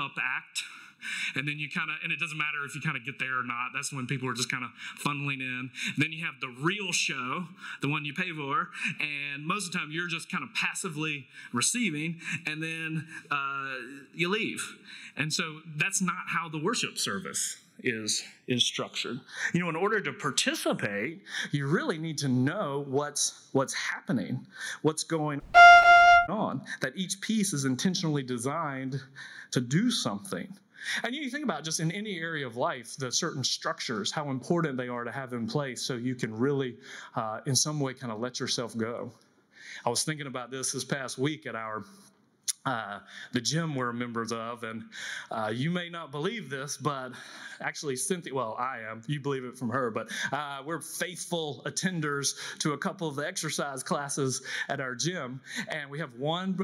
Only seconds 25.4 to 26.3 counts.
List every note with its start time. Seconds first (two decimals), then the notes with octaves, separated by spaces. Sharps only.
25.55 F5
25.85 F5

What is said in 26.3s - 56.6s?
on. That each piece is intentionally designed to do something. And you think about just in any area of life, the certain structures, how important they are to have in place so you can really, uh, in some way, kind of let yourself go. I was thinking about this this past week at our uh, the gym we're members of. And uh, you may not believe this, but actually, Cynthia, well, I am. You believe it from her, but uh, we're faithful attenders to a couple of the exercise classes at our gym. And we have one,